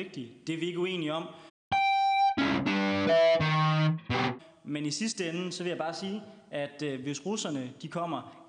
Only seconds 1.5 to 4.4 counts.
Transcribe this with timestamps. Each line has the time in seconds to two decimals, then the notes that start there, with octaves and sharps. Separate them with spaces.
1.72 G5
2.38 C2 C#4
2.67 G3 D4
3.07 B4 E5
3.41 D#3
4.10 B2 G4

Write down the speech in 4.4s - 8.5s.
Men i sidste ende, så vil jeg bare sige, at øh, hvis russerne de kommer,